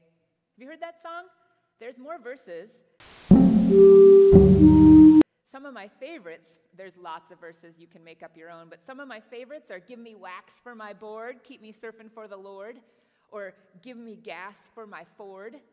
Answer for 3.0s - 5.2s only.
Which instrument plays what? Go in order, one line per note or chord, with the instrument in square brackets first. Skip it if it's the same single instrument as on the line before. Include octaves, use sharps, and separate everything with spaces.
[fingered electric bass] F#3 A3 C4
[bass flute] G4
[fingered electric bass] D2 G2 F#3
[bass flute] D#4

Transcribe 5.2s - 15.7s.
Some of my favorites, there's lots of verses you can make up your own, but some of my favorites are Give me wax for my board, keep me surfing for the Lord or give me gas for my Ford,